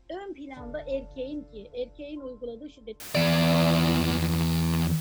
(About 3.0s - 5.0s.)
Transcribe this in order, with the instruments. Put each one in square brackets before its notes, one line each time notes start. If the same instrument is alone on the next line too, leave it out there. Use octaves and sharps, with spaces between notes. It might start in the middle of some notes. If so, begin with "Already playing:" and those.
[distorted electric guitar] E2 D5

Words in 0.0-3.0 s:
ön planda erkeğin ki, erkeğin uyguladığı şiddet.